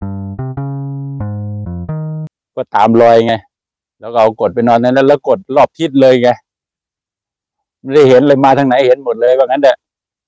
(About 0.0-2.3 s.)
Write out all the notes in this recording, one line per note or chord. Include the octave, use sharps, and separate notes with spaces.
G2
C3
C#3
G#2
F2
D#3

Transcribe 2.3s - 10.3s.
ก็ตามรอยไงแล้วก็เอากดไปนอนนั้นแล้วกดรอบทิศเลยไงไม่ได้เห็นเลยมาทางไหนเห็นหมดเลยว่างั้นแหละ